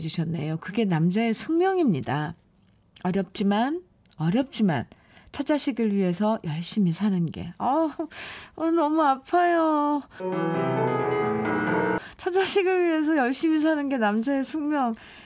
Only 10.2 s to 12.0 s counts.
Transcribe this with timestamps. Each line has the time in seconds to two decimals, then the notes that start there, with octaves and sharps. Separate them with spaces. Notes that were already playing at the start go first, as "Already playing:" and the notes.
Already playing: F#3
10.32 E3
10.54 C3
10.76 B2 A4
10.87 G#4
10.99 E2 G#4
11.11 G#4
11.22 A2
11.45 B1
11.67 F#1 A4